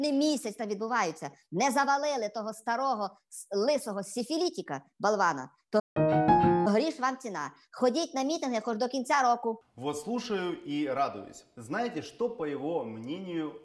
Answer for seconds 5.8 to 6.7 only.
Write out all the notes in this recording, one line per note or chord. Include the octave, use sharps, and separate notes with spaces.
D#3 D#5
D#3 F#5
F3 G#5
F3